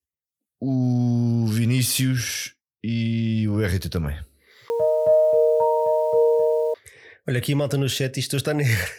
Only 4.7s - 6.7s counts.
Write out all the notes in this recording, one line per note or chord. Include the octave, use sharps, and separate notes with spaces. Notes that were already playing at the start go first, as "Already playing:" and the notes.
Already playing: A#4 A#5
D#5
D#5
A#4
A#5
D#5
A#4
D#5